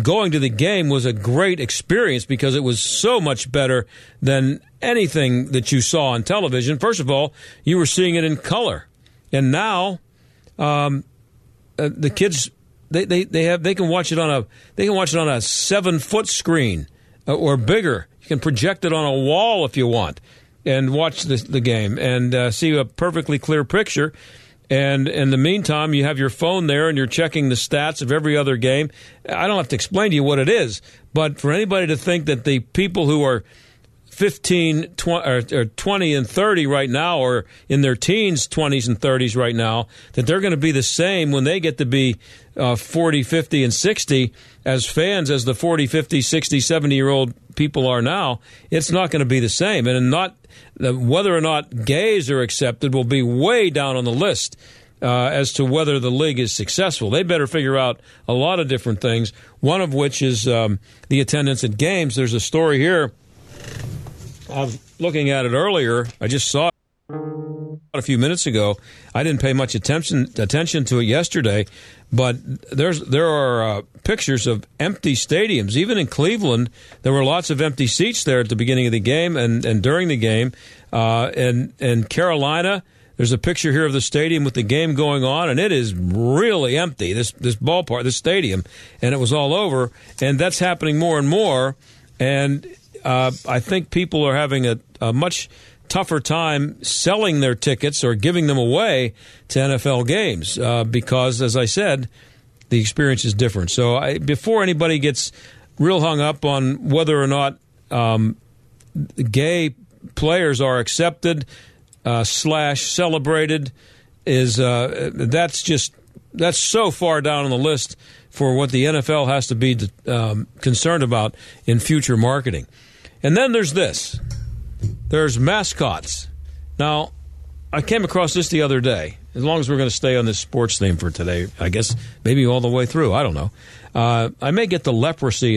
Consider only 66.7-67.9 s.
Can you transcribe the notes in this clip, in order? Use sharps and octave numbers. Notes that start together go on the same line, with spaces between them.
D3 D#3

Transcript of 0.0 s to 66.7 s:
going to the game was a great experience because it was so much better than anything that you saw on television. First of all, you were seeing it in color, and now um, uh, the kids they, they, they have they can watch it on a they can watch it on a seven foot screen uh, or bigger. You can project it on a wall if you want and watch the, the game and uh, see a perfectly clear picture. And in the meantime, you have your phone there and you're checking the stats of every other game. I don't have to explain to you what it is, but for anybody to think that the people who are 15, 20, or 20 and 30 right now, or in their teens, 20s and 30s right now, that they're going to be the same when they get to be uh, 40, 50, and 60 as fans as the 40, 50, 60, 70 year old people are now. It's not going to be the same. And not whether or not gays are accepted will be way down on the list. Uh, as to whether the league is successful. They better figure out a lot of different things, one of which is um, the attendance at games. There's a story here was looking at it earlier. I just saw